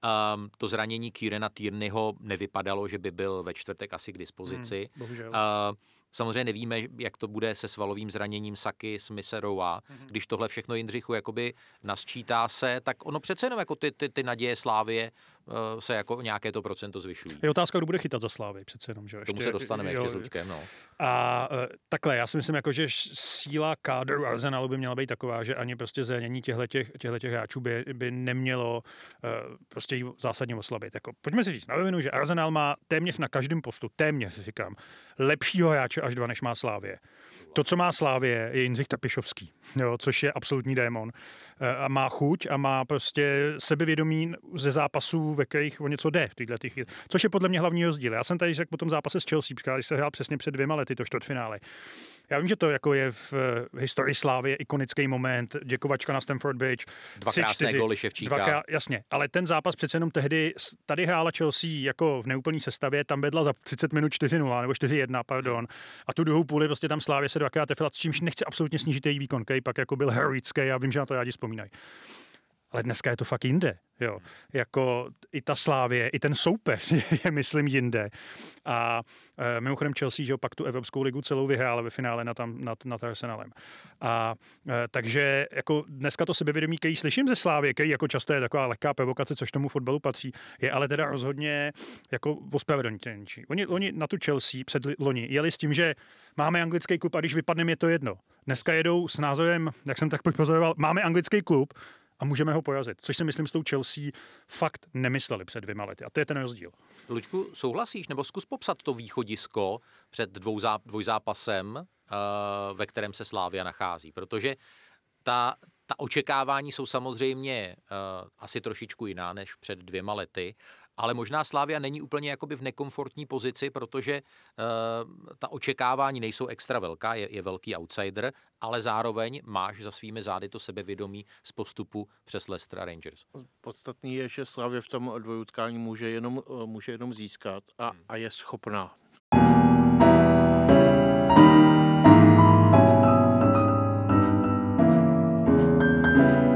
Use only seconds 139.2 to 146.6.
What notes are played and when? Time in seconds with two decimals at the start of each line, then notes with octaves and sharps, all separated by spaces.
139.32 E2 B2 G3 A#3 G#5
140.00 E2 B2 G3 B3 E4 A#5
140.68 C#3 G3 C#4 E4
141.30 A#5
141.36 D#3 G3 A#3 D#4 B5
142.04 G#2 E3 A#3 E4 A#5
142.38 B5
142.73 B2 G3 C#4 E4 G#5
143.03 E6
143.08 D#6
143.41 G#2 G3 C#4 E6
143.55 D#6
143.68 E6
144.09 G2 G3 B3 D#4 E6
144.44 E6
144.78 C#3 E3 A#3 E4
145.46 E2 C#3 G#3
145.80 G6
146.04 G6
146.15 C#3 G3 B3 E4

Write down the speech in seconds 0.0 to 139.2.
Um, to zranění Kierena Tierneyho nevypadalo, že by byl ve čtvrtek asi k dispozici. Hmm, bohužel. Uh, Samozřejmě nevíme, jak to bude se svalovým zraněním Saky, Smise, Rowa. Mm-hmm. Když tohle všechno Jindřichu jakoby nasčítá se, tak ono přece jenom jako ty, ty, ty naděje Slávie se jako nějaké to procento zvyšují. Je otázka, kdo bude chytat za Slávy přece jenom, že ještě, Tomu se dostaneme jo, ještě s Luďkem, no. A uh, takhle, já si myslím, jako, že síla kádru Arsenalu by měla být taková, že ani prostě zranění těchto těch hráčů by, by nemělo uh, prostě zásadně oslabit. Jako, pojďme si říct na rovinu, že Arsenal má téměř na každém postu, téměř říkám, lepšího hráče až dva, než má Slávě. To, co má Slávě, je Jindřich Trpišovský, jo, což je absolutní démon. A má chuť a má prostě sebevědomí ze zápasů, ve kterých o něco jde. Tyhle těch, což je podle mě hlavní rozdíl. Já jsem tady řekl po tom zápase s Chelsea, když se hrál přesně před dvěma lety, to čtvrtfinále. Já vím, že to jako je v eh, historii Slávy ikonický moment, děkovačka na Stamford Bridge. Dva tři, krásné čtyři, góly Ševčíka. Dvakrát, jasně, ale ten zápas přece jenom tehdy, tady hrála Chelsea jako v neúplný sestavě, tam vedla za 30 minut 4-0 nebo 4-1, pardon. A tu druhou půli prostě tam Slávě se dvakrát tefila, s čímž nechce absolutně snížit její výkon, který pak jako byl heroický, já vím, že na to rádi vzpomínají. Ale dneska je to fakt jinde. Jo. Jako i ta Slávě, i ten soupeř je, je myslím, jinde. A e, mimochodem Chelsea, že pak tu Evropskou ligu celou vyhrála ve finále nad, nad, nad Arsenalem. A e, takže jako dneska to sebevědomí, který slyším ze Slávě, který jako často je taková lehká provokace, což tomu fotbalu patří, je ale teda rozhodně jako ospravedlnitelnější. Oni, oni na tu Chelsea před loni jeli s tím, že máme anglický klub a když vypadneme, je to jedno. Dneska jedou s názorem, jak jsem tak pozoroval, máme anglický klub, a můžeme ho pojazit. Což si myslím s tou Chelsea fakt nemysleli před dvěma lety. A to je ten rozdíl. Luďku, souhlasíš? Nebo zkus popsat to východisko před dvou zá, dvojzápasem, uh, ve kterém se Slávia nachází. Protože ta, ta ta očekávání jsou samozřejmě uh, asi trošičku jiná než před dvěma lety, ale možná Slávia není úplně jakoby v nekomfortní pozici, protože uh, ta očekávání nejsou extra velká, je, je velký outsider, ale zároveň máš za svými zády to sebevědomí z postupu přes Leicester a Rangers. Podstatný je, že Slavě v tom dvojutkání může jenom, může jenom získat a, hmm. a je schopná